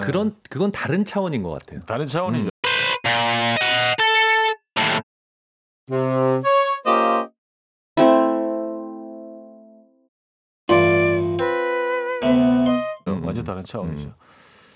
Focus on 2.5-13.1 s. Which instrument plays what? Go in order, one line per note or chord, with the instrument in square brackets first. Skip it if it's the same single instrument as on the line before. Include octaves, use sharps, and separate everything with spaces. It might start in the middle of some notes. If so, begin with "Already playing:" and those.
[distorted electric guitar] B4 C5
A#2
D#5 F#5
A4
D#2 A2
[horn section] C3
C#5
A#3 C#4 F4 G4 C5 D#5
[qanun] A3 C4 E4
[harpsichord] A1 G2 B5 [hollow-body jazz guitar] F4 [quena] D5
[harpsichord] C4 [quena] B4
[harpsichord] D2 C3 [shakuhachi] B3
[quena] D#5 [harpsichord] C6